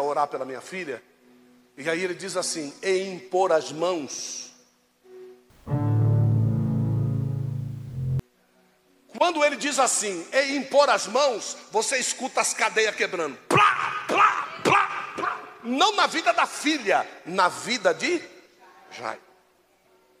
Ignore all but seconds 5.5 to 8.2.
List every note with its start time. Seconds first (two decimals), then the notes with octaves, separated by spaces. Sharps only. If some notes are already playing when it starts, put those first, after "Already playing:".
5.69 A1 A2 D3
6.25 C#3
7.89 F1